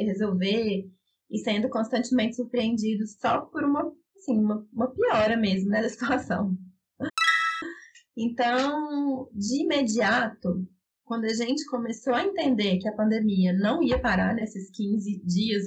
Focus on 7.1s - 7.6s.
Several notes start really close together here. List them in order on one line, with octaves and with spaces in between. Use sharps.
E6 B6 G#6 A#6